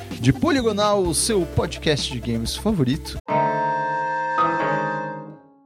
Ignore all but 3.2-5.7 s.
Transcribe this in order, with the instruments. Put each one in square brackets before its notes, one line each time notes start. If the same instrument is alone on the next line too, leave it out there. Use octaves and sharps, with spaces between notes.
[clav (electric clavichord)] D3 [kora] D#3 A3 D#4 [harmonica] C5 A5 A#5
[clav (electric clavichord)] E3 [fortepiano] D#6
[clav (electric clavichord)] D3 D#3 G#3 [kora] C#4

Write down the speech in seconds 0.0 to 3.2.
de Poligonal, o seu podcast de games favorito.